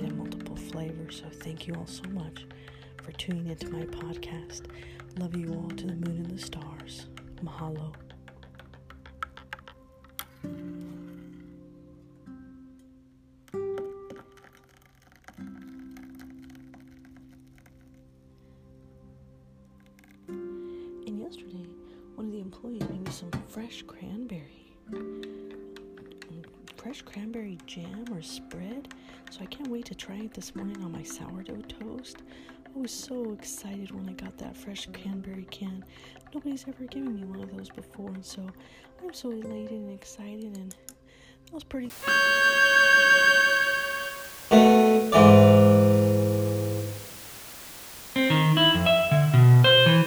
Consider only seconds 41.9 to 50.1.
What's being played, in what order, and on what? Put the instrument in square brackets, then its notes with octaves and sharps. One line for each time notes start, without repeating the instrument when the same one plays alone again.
[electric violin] C#5 G6
[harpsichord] B2 A3
G#2 E3 D5
[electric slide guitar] C4
D#3
E4
F2
E5
D3
B2
C5
E3